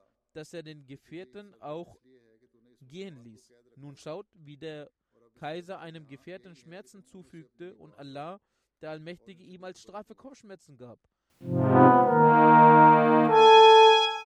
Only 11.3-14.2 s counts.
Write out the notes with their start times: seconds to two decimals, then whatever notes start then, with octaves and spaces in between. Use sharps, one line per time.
11.43 G#2 C3 F3
11.74 B3
12.07 D#3 A#3 A#4
13.29 A4 G#5